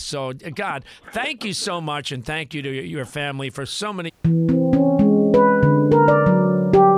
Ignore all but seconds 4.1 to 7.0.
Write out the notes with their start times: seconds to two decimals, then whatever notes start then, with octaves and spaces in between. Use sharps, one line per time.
4.25 E3
4.49 C4
4.73 C#4
4.99 G#3
5.34 B4
5.63 D3
5.92 A#4
6.08 D5
6.26 F#3
6.73 G4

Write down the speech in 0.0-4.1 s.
So, God, thank you so much, and thank you to your family for so many